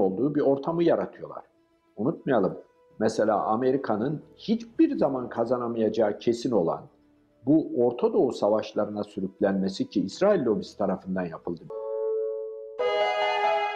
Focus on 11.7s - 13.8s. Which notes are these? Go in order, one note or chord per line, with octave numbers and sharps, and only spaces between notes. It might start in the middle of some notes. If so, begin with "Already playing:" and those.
Already playing: A4 C#5
G#4 B4 D#5
D#5 F#5
F#5 A5
E5 G#5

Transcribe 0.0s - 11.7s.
olduğu bir ortamı yaratıyorlar. Unutmayalım. Mesela Amerika'nın hiçbir zaman kazanamayacağı kesin olan bu Orta Doğu savaşlarına sürüklenmesi ki İsrail lobisi tarafından yapıldı